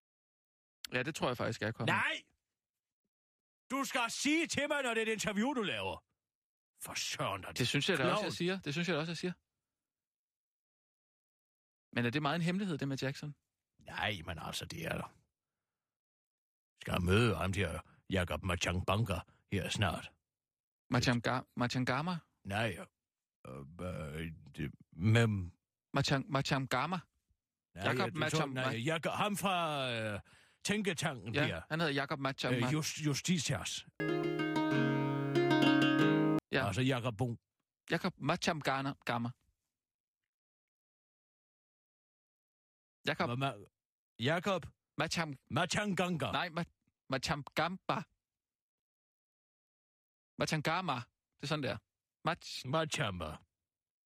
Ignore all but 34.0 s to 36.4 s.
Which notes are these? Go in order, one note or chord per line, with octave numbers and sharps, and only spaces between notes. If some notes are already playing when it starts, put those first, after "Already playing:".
Already playing: D#3 G#4 C#5
F4
F4
D#4
D#4
C#3 A#3
F4
D#4
C#4 D#4
C#4
D#3 G#3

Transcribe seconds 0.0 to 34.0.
Ja, det tror jeg faktisk er kommet. Nej! Du skal sige til mig, når det er et interview, du laver. For søren, da. Det synes jeg da også, jeg siger. Det synes jeg da også, jeg siger. Men er det meget en hemmelighed, det med Jackson? Nej, men altså, det er der. Skal jeg møde ham der, Jakob Machang Banker, her snart? Machanga- Machangama? Nej, øh, øh, det, men... Machang- Machangama? Nej, Jakob jeg- det tror- Machang- Nej, Jakob, ham fra øh, Tænketanken Ja, der. han hedder Jakob Machangama. Øh, just, justitias.